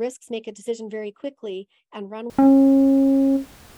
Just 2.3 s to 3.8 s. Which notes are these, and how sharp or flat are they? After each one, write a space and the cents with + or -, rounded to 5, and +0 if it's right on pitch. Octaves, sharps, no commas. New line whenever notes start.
C#4 -35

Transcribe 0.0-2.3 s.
risks, make a decision very quickly, and run